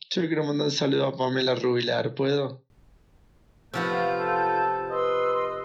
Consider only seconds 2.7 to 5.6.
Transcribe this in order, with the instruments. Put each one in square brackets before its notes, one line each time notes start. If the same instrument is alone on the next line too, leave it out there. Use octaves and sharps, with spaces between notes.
[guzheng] C3 F3 B3 [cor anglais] A3 [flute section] F4 G6
[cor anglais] A4
[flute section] B4 C6 E6 [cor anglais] D#5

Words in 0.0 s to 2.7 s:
Yo le quiero mandar un saludo a Pamela Rubilar, ¿puedo?